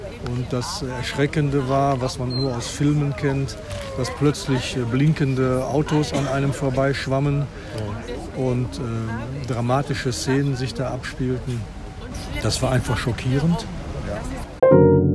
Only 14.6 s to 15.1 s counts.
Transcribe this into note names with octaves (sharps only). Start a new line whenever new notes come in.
C5
F#1 F#2 D3 F#3 A#4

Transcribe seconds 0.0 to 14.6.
Und das Erschreckende war, was man nur aus Filmen kennt, dass plötzlich äh, blinkende Autos an einem vorbeischwammen und äh, dramatische Szenen sich da abspielten. Das war einfach schockierend.